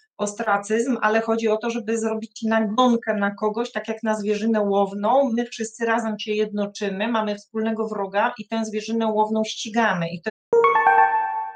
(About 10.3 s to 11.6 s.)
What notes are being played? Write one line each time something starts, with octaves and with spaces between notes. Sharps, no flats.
A#4
C#6
A5
G5
A5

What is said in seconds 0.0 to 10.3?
Ostracyzm, ale chodzi o to, żeby zrobić nagonkę na kogoś, tak jak na zwierzynę łowną. My wszyscy razem się jednoczymy, mamy wspólnego wroga i tę zwierzynę łowną ścigamy, i to